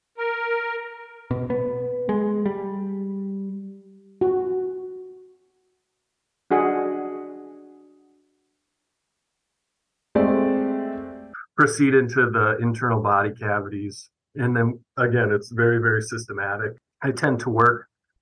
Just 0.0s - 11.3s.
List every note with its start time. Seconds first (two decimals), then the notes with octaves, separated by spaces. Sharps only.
0.18 A#4
1.31 B2
1.50 B3
2.09 G#3
2.46 G3
4.21 F#4
6.51 D4 F#4 G#4 F#5
10.15 G#3 A3 C4 G4 D5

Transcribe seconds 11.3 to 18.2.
proceed into the internal body cavities. And then again, it's very, very systematic. I tend to work